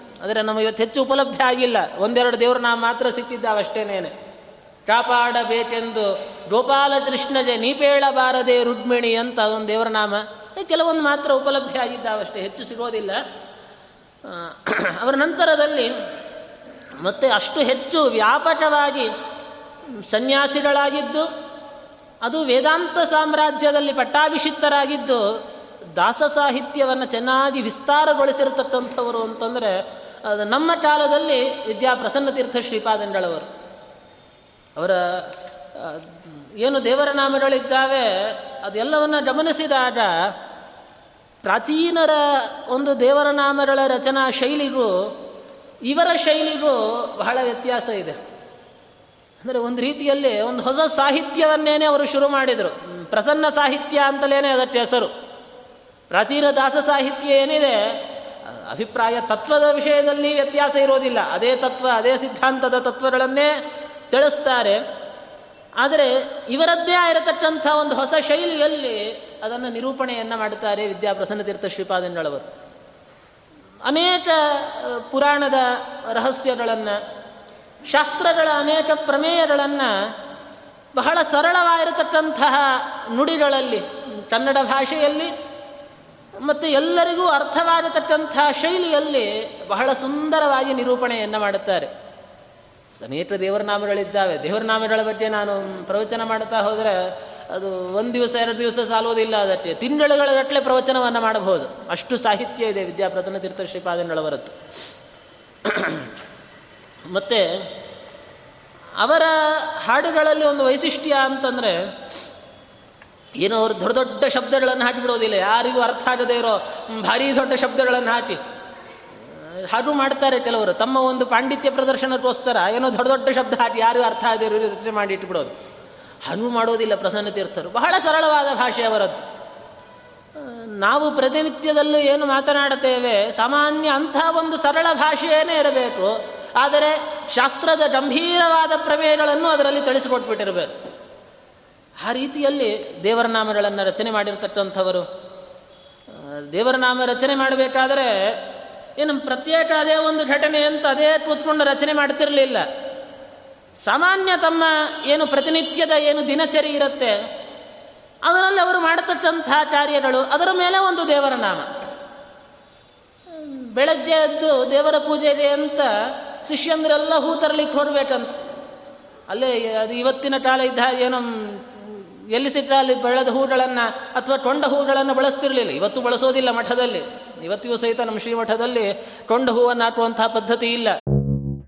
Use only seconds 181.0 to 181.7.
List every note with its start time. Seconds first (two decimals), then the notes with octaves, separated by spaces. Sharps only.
181.07 C#2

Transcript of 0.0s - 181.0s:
ಆದರೆ ನಮಗೆ ಇವತ್ತು ಹೆಚ್ಚು ಉಪಲಬ್ಧಿ ಆಗಿಲ್ಲ. ಒಂದೆರಡು ದೇವರ ನಾಮ ಮಾತ್ರ ಸಿಕ್ಕಿದ್ದಾವಷ್ಟೇನೇನೆ. ಕಾಪಾಡಬೇಕೆಂದು ಗೋಪಾಲಕೃಷ್ಣಜೆ ನೀಪೇಳಬಾರದೆ ರುಡ್ಮಿಣಿ ಅಂತ ಅದೊಂದು ದೇವರ ನಾಮ. ಕೆಲವೊಂದು ಮಾತ್ರ ಉಪಲಬ್ಧಿ ಆಗಿದ್ದಾವಷ್ಟೇ, ಹೆಚ್ಚು ಸಿಗೋದಿಲ್ಲ. ಅವರ ನಂತರದಲ್ಲಿ ಮತ್ತೆ ಅಷ್ಟು ಹೆಚ್ಚು ವ್ಯಾಪಕವಾಗಿ ಸನ್ಯಾಸಿಗಳಾಗಿದ್ದು, ಅದು ವೇದಾಂತ ಸಾಮ್ರಾಜ್ಯದಲ್ಲಿ ಪಟ್ಟಾಭಿಷಿಕ್ತರಾಗಿದ್ದು, ದಾಸ ಸಾಹಿತ್ಯವನ್ನು ಚೆನ್ನಾಗಿ ವಿಸ್ತಾರಗೊಳಿಸಿರತಕ್ಕಂಥವರು ಅಂತಂದರೆ ನಮ್ಮ ಕಾಲದಲ್ಲಿ ವಿದ್ಯಾ ಪ್ರಸನ್ನ ತೀರ್ಥ ಶ್ರೀಪಾದಂಗಳವರು. ಅವರ ಏನು ದೇವರ ನಾಮಗಳಿದ್ದಾವೆ ಅದೆಲ್ಲವನ್ನು ಗಮನಿಸಿದಾಗ ಪ್ರಾಚೀನರ ಒಂದು ದೇವರ ನಾಮಗಳ ರಚನಾ ಶೈಲಿಗೂ ಇವರ ಶೈಲಿಗೂ ಬಹಳ ವ್ಯತ್ಯಾಸ ಇದೆ. ಅಂದರೆ ಒಂದು ರೀತಿಯಲ್ಲಿ ಒಂದು ಹೊಸ ಸಾಹಿತ್ಯವನ್ನೇನೆ ಅವರು ಶುರು ಮಾಡಿದರು. ಪ್ರಸನ್ನ ಸಾಹಿತ್ಯ ಅಂತಲೇ ಅದಕ್ಕೆ ಹೆಸರು. ಪ್ರಾಚೀನ ದಾಸ ಸಾಹಿತ್ಯ ಏನಿದೆ, ಅಭಿಪ್ರಾಯ ತತ್ವದ ವಿಷಯದಲ್ಲಿ ವ್ಯತ್ಯಾಸ ಇರೋದಿಲ್ಲ. ಅದೇ ತತ್ವ, ಅದೇ ಸಿದ್ಧಾಂತದ ತತ್ವಗಳನ್ನೇ ತಿಳಿಸ್ತಾರೆ. ಆದರೆ ಇವರದ್ದೇ ಆಗಿರತಕ್ಕಂಥ ಒಂದು ಹೊಸ ಶೈಲಿಯಲ್ಲಿ ಅದನ್ನು ನಿರೂಪಣೆಯನ್ನು ಮಾಡುತ್ತಾರೆ ವಿದ್ಯಾಪ್ರಸನ್ನ ತೀರ್ಥ ಅನೇಕ ಪುರಾಣದ ರಹಸ್ಯಗಳನ್ನು, ಶಾಸ್ತ್ರಗಳ ಅನೇಕ ಪ್ರಮೇಯಗಳನ್ನು ಬಹಳ ಸರಳವಾಗಿರತಕ್ಕಂತಹ ನುಡಿಗಳಲ್ಲಿ, ಕನ್ನಡ ಭಾಷೆಯಲ್ಲಿ ಮತ್ತು ಎಲ್ಲರಿಗೂ ಅರ್ಥವಾಗತಕ್ಕಂತಹ ಶೈಲಿಯಲ್ಲಿ ಬಹಳ ಸುಂದರವಾಗಿ ನಿರೂಪಣೆಯನ್ನು ಮಾಡುತ್ತಾರೆ. ಅನೇಕ ದೇವರ ನಾಮಗಳಿದ್ದಾವೆ. ದೇವರ ಬಗ್ಗೆ ನಾನು ಪ್ರವಚನ ಮಾಡುತ್ತಾ ಹೋದರೆ ಅದು ಒಂದು ದಿವಸ, ಎರಡು ದಿವಸ ಸಾಲುವುದಿಲ್ಲ, ಅದಕ್ಕೆ ತಿಂಗಳುಗಳಗಟ್ಟಲೆ ಪ್ರವಚನವನ್ನು ಮಾಡಬಹುದು. ಅಷ್ಟು ಸಾಹಿತ್ಯ ಇದೆ ವಿದ್ಯಾಪ್ರಸನ್ನ ತೀರ್ಥ ಶ್ರೀಪಾದಗಳವರದ್ದು ಮತ್ತು, ಅವರ ಹಾಡುಗಳಲ್ಲಿ ಒಂದು ವೈಶಿಷ್ಟ್ಯ ಅಂತಂದರೆ, ಏನೋ ಅವರು ದೊಡ್ಡ ದೊಡ್ಡ ಶಬ್ದಗಳನ್ನು ಹಾಕಿಬಿಡೋದಿಲ್ಲ ಯಾರಿಗೂ ಅರ್ಥ ಆಗದೇ ಇರೋ ಭಾರಿ ದೊಡ್ಡ ಶಬ್ದಗಳನ್ನು ಹಾಕಿ. ಹಾಡು ಮಾಡ್ತಾರೆ ಕೆಲವರು, ತಮ್ಮ ಒಂದು ಪಾಂಡಿತ್ಯ ಪ್ರದರ್ಶನಕ್ಕೋಸ್ಕರ ಏನೋ ದೊಡ್ಡ ದೊಡ್ಡ ಶಬ್ದ ಹಾಕಿ ಯಾರಿಗೂ ಅರ್ಥ ಆಗದೇ ರಚನೆ ಮಾಡಿ ಇಟ್ಬಿಡೋದು ಹಣ್ಣು ಮಾಡೋದಿಲ್ಲ ಪ್ರಸನ್ನ ತೀರ್ಥರು ಬಹಳ ಸರಳವಾದ ಭಾಷೆ ಅವರದ್ದು. ನಾವು ಪ್ರತಿನಿತ್ಯದಲ್ಲೂ ಏನು ಮಾತನಾಡುತ್ತೇವೆ, ಸಾಮಾನ್ಯ ಅಂಥ ಒಂದು ಸರಳ ಭಾಷೆಯೇನೇ ಇರಬೇಕು, ಆದರೆ ಶಾಸ್ತ್ರದ ಗಂಭೀರವಾದ ಪ್ರಮೇಯಗಳನ್ನು ಅದರಲ್ಲಿ ತಿಳಿಸಿಕೊಟ್ಬಿಟ್ಟಿರಬೇಕು. ಆ ರೀತಿಯಲ್ಲಿ ದೇವರ ನಾಮಗಳನ್ನು ರಚನೆ ಮಾಡಿರ್ತಕ್ಕಂಥವರು. ದೇವರ ನಾಮ ರಚನೆ ಮಾಡಬೇಕಾದರೆ ಏನು ಪ್ರತ್ಯೇಕ ಅದೇ ಒಂದು ಘಟನೆ ಅಂತ ಅದೇ ಕೂತ್ಕೊಂಡು ರಚನೆ ಮಾಡ್ತಿರಲಿಲ್ಲ. ಸಾಮಾನ್ಯ ತಮ್ಮ ಏನು ಪ್ರತಿನಿತ್ಯದ ಏನು ದಿನಚರಿ ಇರುತ್ತೆ, ಅದರಲ್ಲಿ ಅವರು ಮಾಡತಕ್ಕಂಥ ಕಾರ್ಯಗಳು, ಅದರ ಮೇಲೆ ಒಂದು ದೇವರ ನಾಮ. ಬೆಳಗ್ಗೆ ಎದ್ದು ದೇವರ ಪೂಜೆಗೆ ಅಂತ ಶಿಷ್ಯಂದ್ರೆಲ್ಲ ಹೂ ತರಲಿಕ್ಕೆ ಹೊರಬೇಕಂತ. ಅಲ್ಲೇ ಅದು ಇವತ್ತಿನ ಕಾಲ ಇದ್ದ ಏನು, ಎಲ್ಲಿ ಸಿಟ್ಟ ಅಲ್ಲಿ ಬೆಳೆದ ಹೂಗಳನ್ನು ಅಥವಾ ಟೊಂಡ ಹೂಗಳನ್ನು ಬಳಸ್ತಿರಲಿಲ್ಲ. ಇವತ್ತು ಬಳಸೋದಿಲ್ಲ ಮಠದಲ್ಲಿ. ಇವತ್ತಿಗೂ ಸಹಿತ ನಮ್ಮ ಶ್ರೀಮಠದಲ್ಲಿ ಟೊಂಡ ಹೂವನ್ನು ಹಾಕುವಂತಹ ಪದ್ಧತಿ ಇಲ್ಲ.